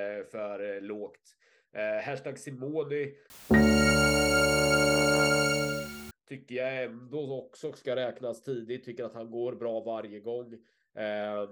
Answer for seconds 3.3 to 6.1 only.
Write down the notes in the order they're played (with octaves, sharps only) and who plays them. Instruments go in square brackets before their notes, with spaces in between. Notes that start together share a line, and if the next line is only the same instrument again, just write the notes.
[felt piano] D2 A#6 [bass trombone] D3 [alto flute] C#5 [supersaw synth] F6 C#7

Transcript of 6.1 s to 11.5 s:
tycker jag ändå också ska räknas tidigt. Tycker att han går bra varje gång. Eh,